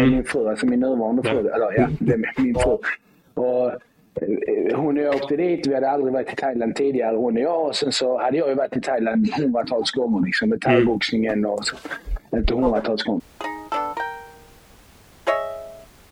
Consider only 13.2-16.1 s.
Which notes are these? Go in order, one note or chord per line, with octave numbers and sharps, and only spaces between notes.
D#4 G#4
B3 D4 A4
A#4 G5
G#4 C#5 D#5 E5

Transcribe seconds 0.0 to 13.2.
med min fru, alltså min nuvarande fru. Eller ja, det är min fru. Och, eh, hon och jag åkte dit. Vi hade aldrig varit i Thailand tidigare, hon och jag. Och sen så hade jag ju varit i Thailand hundratals gånger liksom, med Mm. thaiboxningen och så. Inte hundratals gånger.